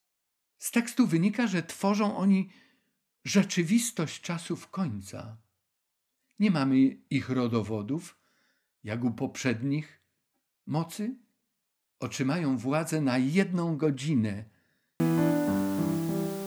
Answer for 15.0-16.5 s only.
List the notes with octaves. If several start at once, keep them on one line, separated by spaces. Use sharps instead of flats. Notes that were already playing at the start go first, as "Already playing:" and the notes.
Already playing: E3 B3
D4
G2
E3
G3